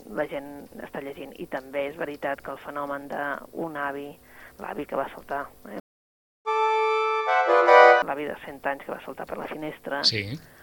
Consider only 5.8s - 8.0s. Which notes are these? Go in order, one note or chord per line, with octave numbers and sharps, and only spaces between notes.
A4 D6
C5 E5 F#5
F4 G#4 B4 D5
B4 D5 D#5 F#5 G5 B5